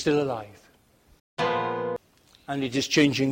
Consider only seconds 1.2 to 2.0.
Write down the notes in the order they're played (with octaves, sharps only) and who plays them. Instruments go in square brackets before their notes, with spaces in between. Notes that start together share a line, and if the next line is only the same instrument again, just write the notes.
[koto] A#2 F3 G#3 B3